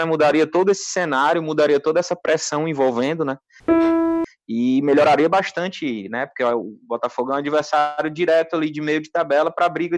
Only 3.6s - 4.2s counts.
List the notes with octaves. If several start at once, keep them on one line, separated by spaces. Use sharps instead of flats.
E4